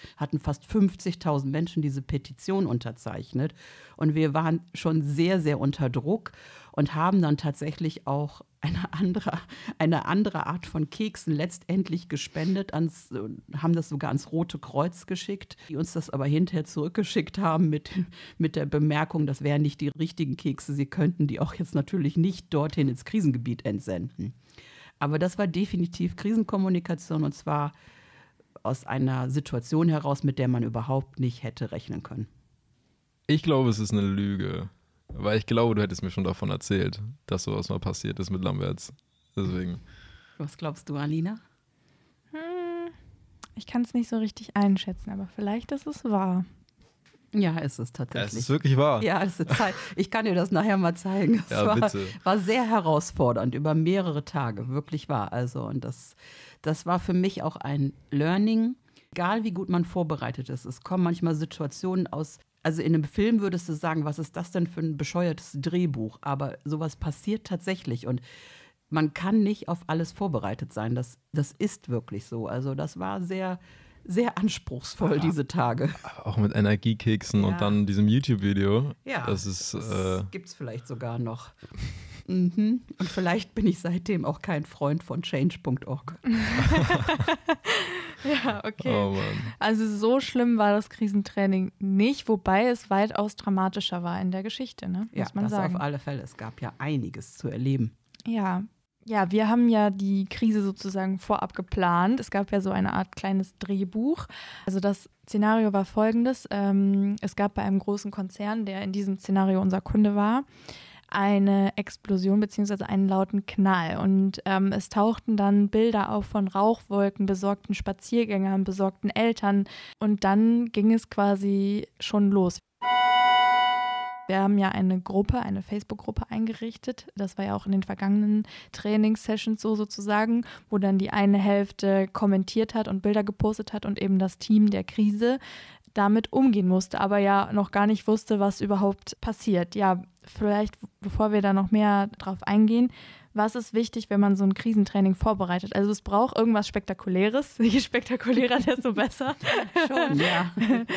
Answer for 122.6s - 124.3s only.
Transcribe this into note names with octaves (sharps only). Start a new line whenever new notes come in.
F#5 B5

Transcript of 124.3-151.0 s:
Wir haben ja eine Gruppe, eine Facebook-Gruppe eingerichtet. Das war ja auch in den vergangenen Trainingssessions so sozusagen, wo dann die eine Hälfte kommentiert hat und Bilder gepostet hat und eben das Team der Krise damit umgehen musste, aber ja noch gar nicht wusste, was überhaupt passiert. Ja, vielleicht, bevor wir da noch mehr drauf eingehen, was ist wichtig, wenn man so ein Krisentraining vorbereitet? Also es braucht irgendwas Spektakuläres. Je spektakulärer, desto besser. Schon, ja.